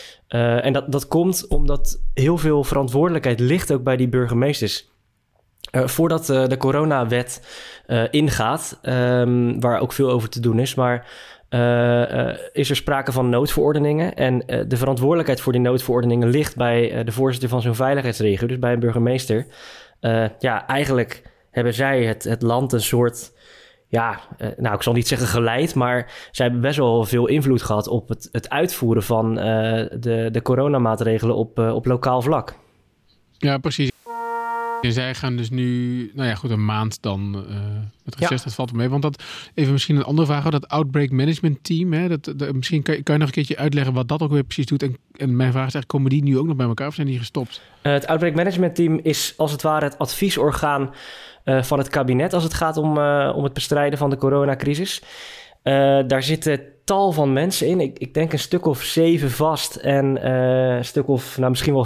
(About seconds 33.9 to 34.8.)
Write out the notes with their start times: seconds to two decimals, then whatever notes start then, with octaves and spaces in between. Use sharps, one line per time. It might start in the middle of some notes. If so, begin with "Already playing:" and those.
34.07 A#3 A#4